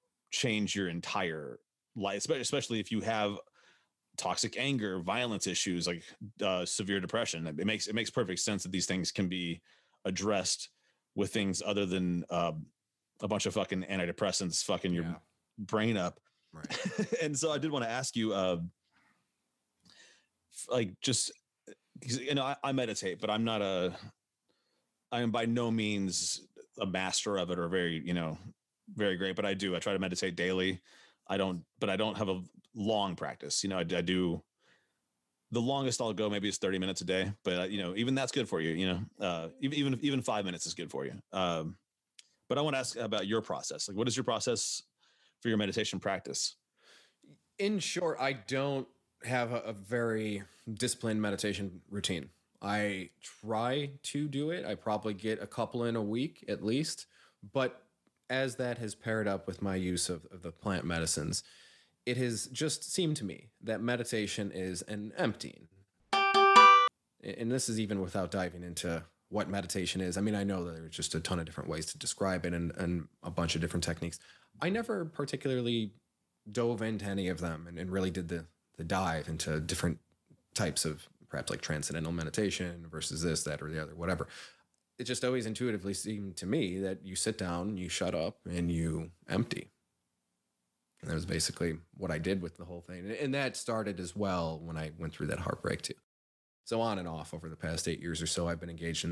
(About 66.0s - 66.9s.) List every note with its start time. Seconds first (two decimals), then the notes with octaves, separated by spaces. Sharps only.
66.13 G4
66.34 G4
66.56 B4 D6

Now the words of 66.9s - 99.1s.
And this is even without diving into what meditation is. I mean, I know that there's just a ton of different ways to describe it and, and a bunch of different techniques. I never particularly dove into any of them and, and really did the the dive into different types of perhaps like transcendental meditation versus this, that, or the other, whatever. It just always intuitively seemed to me that you sit down, you shut up, and you empty. And that was basically what I did with the whole thing. And- And that started as well when I went through that heartbreak too. So on and off over the past eight years or so, I've been engaged in